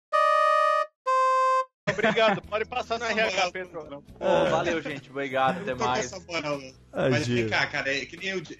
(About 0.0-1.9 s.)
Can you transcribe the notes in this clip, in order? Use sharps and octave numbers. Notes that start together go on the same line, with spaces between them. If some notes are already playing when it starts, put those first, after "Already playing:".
D5 D#5
C5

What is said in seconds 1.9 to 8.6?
Obrigado, pode passar na RH, Pedro. Pô, valeu, gente. Obrigado, até mais. Mas vem cá, cara, é que nem eu,